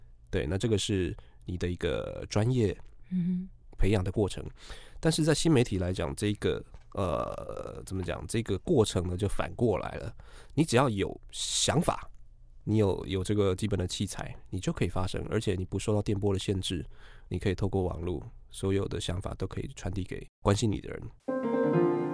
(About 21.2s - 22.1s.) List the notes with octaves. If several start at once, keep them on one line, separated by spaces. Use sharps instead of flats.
C4
A#3
C4
D3 D4
F3 F4